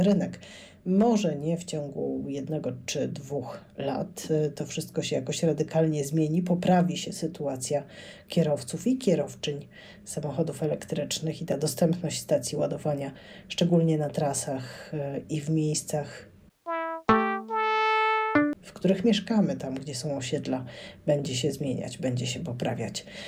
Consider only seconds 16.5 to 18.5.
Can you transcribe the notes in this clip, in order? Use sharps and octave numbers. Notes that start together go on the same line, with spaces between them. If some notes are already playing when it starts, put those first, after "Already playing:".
E4
A3 G4
A4
D4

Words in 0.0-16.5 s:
rynek. Może nie w ciągu jednego czy dwóch lat to wszystko się jakoś radykalnie zmieni, poprawi się sytuacja kierowców i kierowczyń samochodów elektrycznych i ta dostępność stacji ładowania, szczególnie na trasach e, i w miejscach